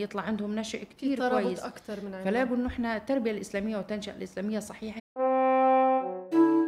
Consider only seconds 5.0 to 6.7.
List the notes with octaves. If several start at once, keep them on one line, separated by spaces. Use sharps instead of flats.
C4
F#3
D3 E4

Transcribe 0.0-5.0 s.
يطلع عندهم نشء في كثير كويس. أكثر من عندنا. فلاقوا إنه إحنا التربية الإسلامية والتنشئه الإسلامية الصحيحة